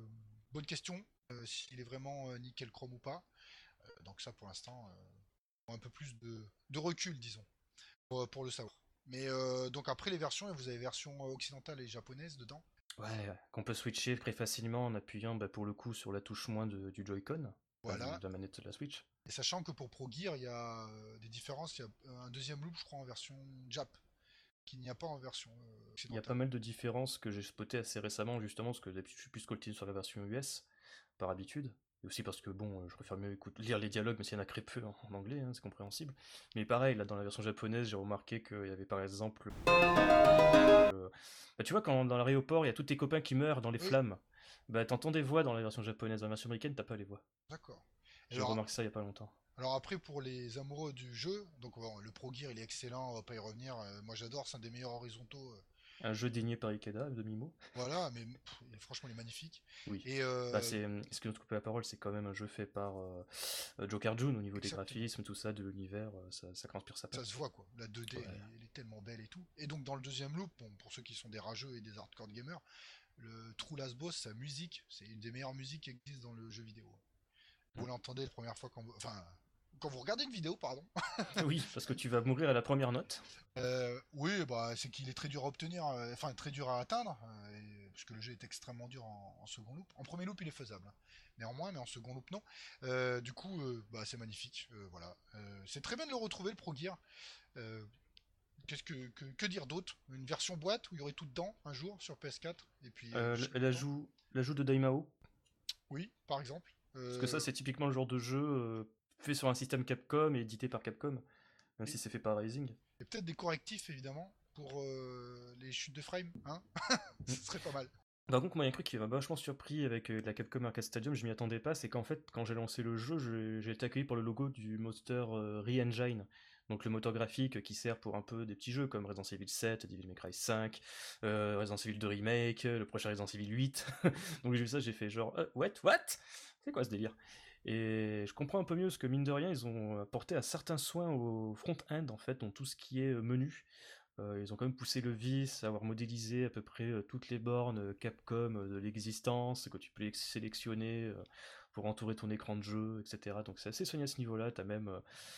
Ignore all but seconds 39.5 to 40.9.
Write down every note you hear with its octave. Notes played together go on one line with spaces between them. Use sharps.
F3 C5
F4
G#3 B3 D#4
F5
D#3 D#5
B4
G#3 C4 D#4 G#4
G#4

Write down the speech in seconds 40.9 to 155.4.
Euh, bah, tu vois, quand dans l'aéroport, il y a tous tes copains qui meurent dans les flammes, bah t'entends des voix dans la version japonaise, dans la version américaine, t'as pas les voix. D'accord. J'ai remarqué ça il y a pas longtemps. Alors après, pour les amoureux du jeu, donc le Pro Gear il est excellent, on va pas y revenir. Euh, moi j'adore, c'est un des meilleurs horizontaux euh, un jeu dénié par Ikeda de Mimo. Voilà, mais franchement, il est magnifique. Oui. Et euh... bah, c'est, ce que nous couper la parole, c'est quand même un jeu fait par euh, Joker June au niveau des graphismes, tout ça, de l'univers, euh, ça, ça transpire sa Ça se voit quoi. La 2D, elle, est tellement belle et tout. Et donc dans le deuxième loop, bon, pour ceux qui sont des rageux et des hardcore gamers, le True Last Boss, sa musique, c'est une des meilleures musiques qui existent dans le jeu vidéo. Vous mm. l'entendez la première fois quand vous... Enfin, quand vous regardez une vidéo, pardon. oui, parce que tu vas mourir à la première note. Euh, oui, bah, c'est qu'il est très dur à obtenir, euh, enfin très dur à atteindre, euh, parce que le jeu est extrêmement dur en, second loop. En premier loop, il est faisable, hein. néanmoins, mais en second loop, non. du coup, bah, c'est magnifique, voilà. c'est très bien de le retrouver, le Pro Gear. Qu'est-ce que, que, dire d'autre? Une version boîte où il y aurait tout dedans un jour sur PS4 et puis l'ajout l'ajout de Daimao. Oui, par exemple. Parce que ça, c'est typiquement le genre de jeu fait sur un système Capcom et édité par Capcom, même si c'est fait par Rising. Et peut-être des correctifs évidemment pour euh, les chutes de frame, hein Ce serait pas mal. Par contre, moi, il y a un truc qui m'a vachement surpris avec euh, la Capcom Arcade Stadium, je m'y attendais pas, c'est qu'en fait, quand j'ai lancé le jeu, j'ai été accueilli par le logo du moteur euh, Re-Engine, donc le moteur graphique qui sert pour un peu des petits jeux comme Resident Evil 7, Devil May Cry 5, Resident Evil 2 Remake, le prochain Resident Evil 8. donc j'ai vu ça, j'ai fait genre, what, what? C'est quoi ce délire? Et je comprends un peu mieux ce que, mine de rien, ils ont apporté à certains soins au front-end, en fait, dans tout ce qui est menu. Euh, ils ont quand même poussé le vice, avoir modélisé à peu près toutes les bornes Capcom de l'existence, que tu peux sélectionner pour entourer ton écran de jeu, etc. Donc c'est assez soigné à ce niveau-là. As même,